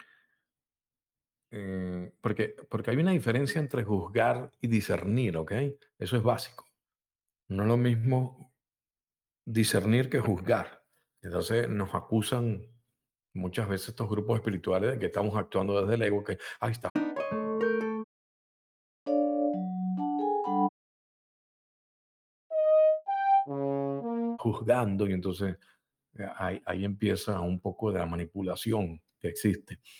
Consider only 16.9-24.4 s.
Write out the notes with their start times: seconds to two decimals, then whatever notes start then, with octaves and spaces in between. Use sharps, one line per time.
16.96 B3 D4 D#4
17.16 C#5 D#5 C6 C#6
17.31 A3
17.61 A#4 C#6 G6 D7
17.81 A4
19.06 D4 A4 C#5 D5 F5
19.54 F#3
19.97 D4 F#5 A5
20.19 G#4 A4 G5 G#5
20.44 G3 D4 A4 F#5 G5 B5
22.52 D#5
23.08 G5
23.48 C#3
24.02 A#3